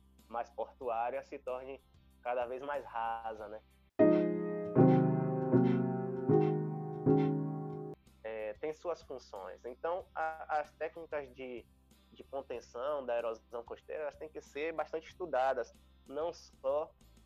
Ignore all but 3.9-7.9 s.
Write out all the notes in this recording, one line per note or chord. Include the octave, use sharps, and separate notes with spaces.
F3 G#3 D#4 G#4 D#5
C3 D#3 F#3 C4
C3 F#3 A#3
D#3 G#3 D#4 F#4
D#3 G#3 C#4 F#4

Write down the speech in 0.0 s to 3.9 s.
mais portuária se torne cada vez mais rasa, né?